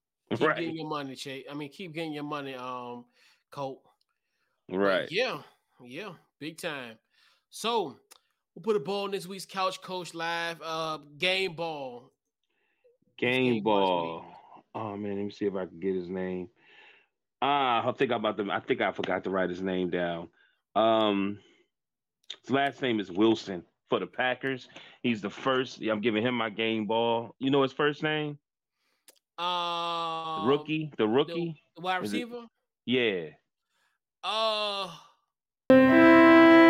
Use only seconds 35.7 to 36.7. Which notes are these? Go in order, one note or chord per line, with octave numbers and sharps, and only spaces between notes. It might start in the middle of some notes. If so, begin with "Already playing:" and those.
Already playing: C4
E4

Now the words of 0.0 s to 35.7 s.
Keep right. getting your money, Chase. I mean, keep getting your money, um, Colt. Right. But yeah, yeah, big time. So we'll put a ball in this week's Couch Coach Live. Uh, game ball. Game, game ball. ball oh man, let me see if I can get his name. Ah, I think about them. I think I forgot to write his name down. Um, his last name is Wilson for the Packers. He's the first. I'm giving him my game ball. You know his first name? The rookie, the rookie, the wide receiver. Yeah. Uh,